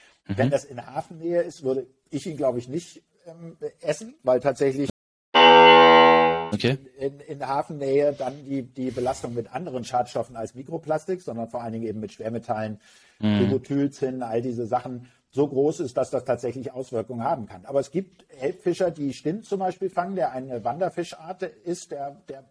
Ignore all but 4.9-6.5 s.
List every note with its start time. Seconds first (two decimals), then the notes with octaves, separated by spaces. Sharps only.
5.35 E2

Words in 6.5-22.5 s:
Okay. in, in Hafennähe dann die, die Belastung mit anderen Schadstoffen als Mikroplastik, sondern vor allen Dingen eben mit Schwermetallen, Mhm. Bugotylzinn, all diese Sachen so groß ist, dass das tatsächlich Auswirkungen haben kann. Aber es gibt Elbfischer, die Stint zum Beispiel fangen, der eine Wanderfischart ist, der, der